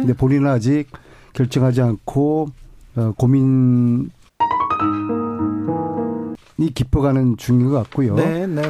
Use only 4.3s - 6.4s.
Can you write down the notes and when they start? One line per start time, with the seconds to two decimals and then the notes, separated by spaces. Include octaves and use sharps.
4.40 A#5
4.51 B5
4.60 C#6
4.70 D#6
4.80 G#2 E6
5.09 A#3
5.39 G#2
5.68 E3
5.97 A#3